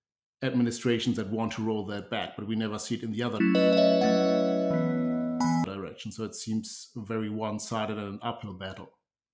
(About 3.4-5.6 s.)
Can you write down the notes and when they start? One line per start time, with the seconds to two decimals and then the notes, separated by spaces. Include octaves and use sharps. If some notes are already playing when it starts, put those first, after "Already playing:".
Already playing: F#3 A3 C#4 E4
3.55 B4 D#5
3.73 D#5
3.77 C#5 E5
4.01 F#3 A3 C#4 D#5 F#5
4.70 E3 B3
5.40 E3 B3 G#5 B5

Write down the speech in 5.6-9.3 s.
direction. So it seems very one sided and an uphill battle.